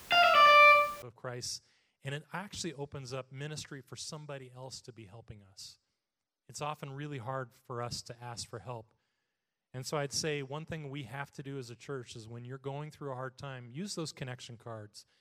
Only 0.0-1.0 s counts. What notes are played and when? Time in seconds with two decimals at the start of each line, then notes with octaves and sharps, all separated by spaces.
0.12 F5
0.24 E5
0.35 D5
0.46 D5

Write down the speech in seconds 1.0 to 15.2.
of Christ and it actually opens up ministry for somebody else to be helping us. It's often really hard for us to ask for help. And so I'd say one thing we have to do as a church is when you're going through a hard time, use those connection cards,